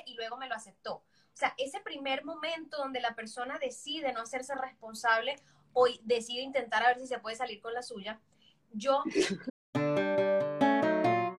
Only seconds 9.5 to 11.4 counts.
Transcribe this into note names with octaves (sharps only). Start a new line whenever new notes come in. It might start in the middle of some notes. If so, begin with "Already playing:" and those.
D3 D4
G3
G3
D3
A3 C#4
F#3 D#4
A#2 F4